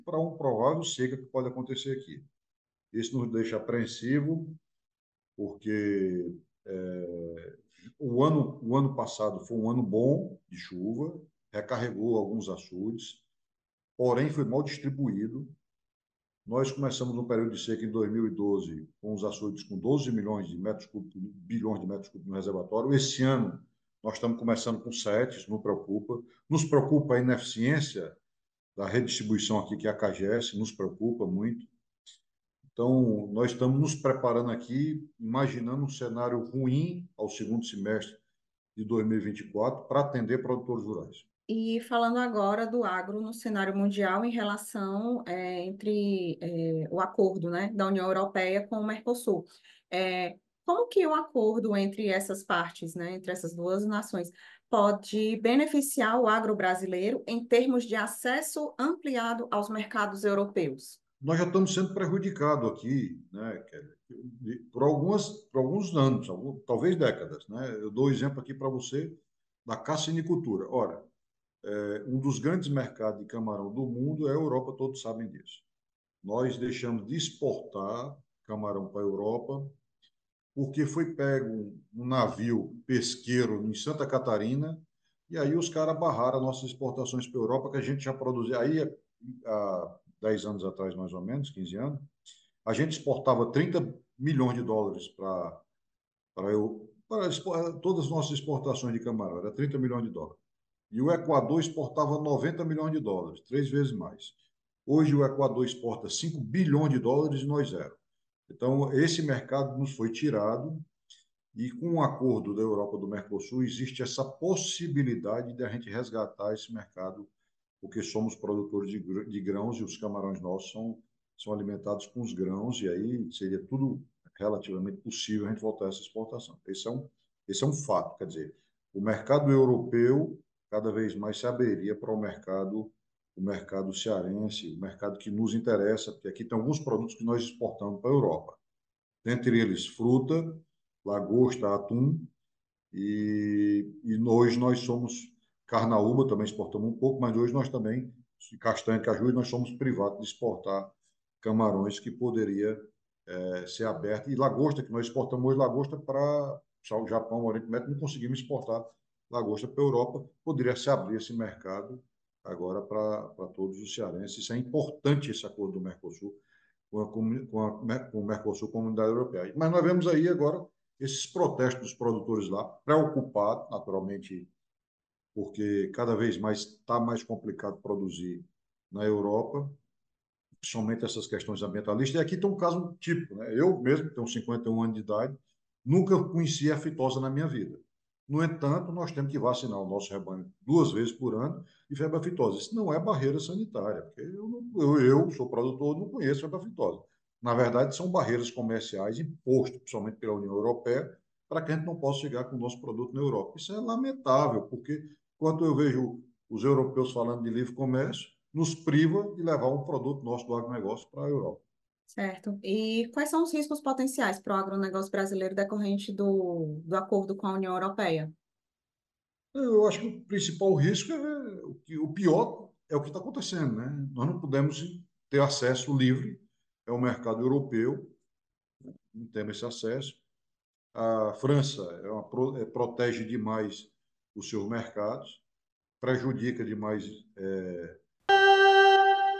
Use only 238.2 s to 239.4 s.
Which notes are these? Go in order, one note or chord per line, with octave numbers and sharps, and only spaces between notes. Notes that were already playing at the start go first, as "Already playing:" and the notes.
G4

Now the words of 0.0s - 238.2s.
para um provável seca que pode acontecer aqui. Isso nos deixa apreensivo, porque é, o, ano, o ano passado foi um ano bom de chuva, recarregou alguns açudes, porém foi mal distribuído. Nós começamos no período de seca em 2012 com os açudes com 12 milhões de metros cúbicos, bilhões de metros cúbicos no reservatório. Esse ano nós estamos começando com 7, isso não preocupa. Nos preocupa a ineficiência da redistribuição aqui, que é a CAGES, nos preocupa muito. Então, nós estamos nos preparando aqui, imaginando um cenário ruim ao segundo semestre de 2024 para atender produtores rurais. E falando agora do agro no cenário mundial em relação é, entre é, o acordo né, da União Europeia com o Mercosul. É, como que o acordo entre essas partes, né, entre essas duas nações, pode beneficiar o agro brasileiro em termos de acesso ampliado aos mercados europeus? Nós já estamos sendo prejudicados aqui, né, por, algumas, por alguns anos, talvez décadas. Né? Eu dou um exemplo aqui para você da cassinicultura. Ora, é, um dos grandes mercados de camarão do mundo é a Europa, todos sabem disso. Nós deixamos de exportar camarão para a Europa porque foi pego um navio pesqueiro em Santa Catarina e aí os caras barraram nossas exportações para a Europa, que a gente já produzia. Aí, há 10 anos atrás, mais ou menos, 15 anos, a gente exportava 30 milhões de dólares para para eu para todas as nossas exportações de camarão, era 30 milhões de dólares. E o Equador exportava 90 milhões de dólares, três vezes mais. Hoje o Equador exporta 5 bilhões de dólares e nós zero. Então, esse mercado nos foi tirado e com o acordo da Europa do Mercosul existe essa possibilidade de a gente resgatar esse mercado, porque somos produtores de, de grãos e os camarões nossos são, são alimentados com os grãos e aí seria tudo relativamente possível a gente voltar a essa exportação. Esse é um, esse é um fato, quer dizer, o mercado europeu cada vez mais se abriria para o mercado o mercado cearense, o mercado que nos interessa, porque aqui tem alguns produtos que nós exportamos para a Europa. Dentre eles, fruta, lagosta, atum, e, e hoje nós somos carnaúba, também exportamos um pouco, mas hoje nós também, castanha, caju, nós somos privados de exportar camarões que poderia é, ser aberto. E lagosta, que nós exportamos hoje lagosta para o Japão, o Oriente Médio, não conseguimos exportar lagosta para a Europa, poderia se abrir esse mercado agora para todos os cearenses. Isso é importante, esse acordo do Mercosul com, a, com, a, com o Mercosul, Comunidade Europeia. Mas nós vemos aí agora esses protestos dos produtores lá, preocupados, naturalmente, porque cada vez mais está mais complicado produzir na Europa, principalmente essas questões ambientalistas. E aqui tem um caso típico. Né? Eu mesmo, tenho 51 anos de idade, nunca conheci a fitosa na minha vida. No entanto, nós temos que vacinar o nosso rebanho duas vezes por ano de febre aftosa. Isso não é barreira sanitária, porque eu, eu, eu sou produtor, não conheço febre aftosa. Na verdade, são barreiras comerciais impostas, principalmente pela União Europeia, para que a gente não possa chegar com o nosso produto na Europa. Isso é lamentável, porque quando eu vejo os europeus falando de livre comércio, nos priva de levar um produto nosso do agronegócio para a Europa. Certo. E quais são os riscos potenciais para o agronegócio brasileiro decorrente do, do acordo com a União Europeia? Eu acho que o principal risco é o, que, o pior é o que está acontecendo, né? Nós não podemos ter acesso livre ao mercado europeu, não temos esse acesso. A França é uma, é, protege demais os seus mercados, prejudica demais. É,